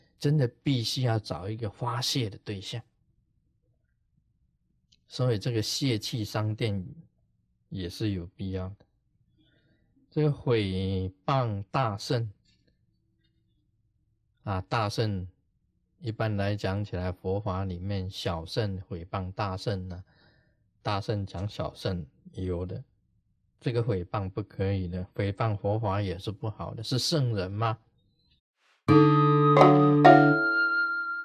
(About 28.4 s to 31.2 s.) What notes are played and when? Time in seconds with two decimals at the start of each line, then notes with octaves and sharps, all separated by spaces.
28.88 D3 D#4 D#6
29.57 F#3 D4 F4 C#5
30.05 E4 F#4 C#5 E5 F5 F6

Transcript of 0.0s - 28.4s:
真的必须要找一个发泄的对象。所以这个泄气商店也是有必要的。这个毁谤大圣啊，大圣一般来讲起来，佛法里面小圣毁谤大圣呢，大圣讲小圣有的，这个毁谤不可以的，毁谤佛法也是不好的，是圣人吗？